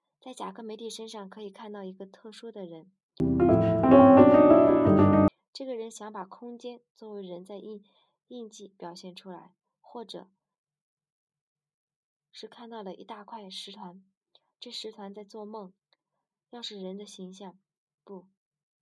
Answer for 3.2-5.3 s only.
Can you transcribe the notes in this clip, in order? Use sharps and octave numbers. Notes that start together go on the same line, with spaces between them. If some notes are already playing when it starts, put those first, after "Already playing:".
Already playing: E2 C3 E3 G3
F4
A2 F3 E4
C4
C#4
C4
B2 F#3 D4
D#4
E4
E4
G2 D3 G3 D#4
D4
D#4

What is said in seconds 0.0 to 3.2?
在贾克梅蒂身上可以看到一个特殊的人，